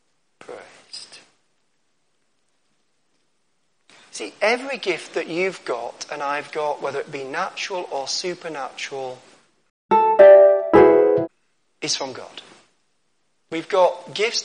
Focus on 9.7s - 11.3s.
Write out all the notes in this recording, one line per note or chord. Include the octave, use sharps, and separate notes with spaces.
A4
G4 D5 E5
E4 F#4 G#4 B4 C5 E5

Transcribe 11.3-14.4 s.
is from God. We've got gifts.